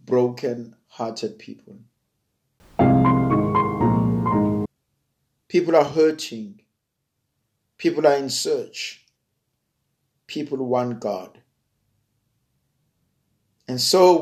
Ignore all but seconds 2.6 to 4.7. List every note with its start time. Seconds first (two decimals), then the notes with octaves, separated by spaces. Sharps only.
2.79 C2 C3 F3 G#3 F5
3.05 C6
3.30 G#2 D#3 G#3 C#6
3.55 C6
3.80 C2 A#2 F3 G#3 A#5
4.26 C6
4.31 G#2 D#3 G#3 A#5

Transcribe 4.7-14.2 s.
People are hurting. People are in search. People want God. And so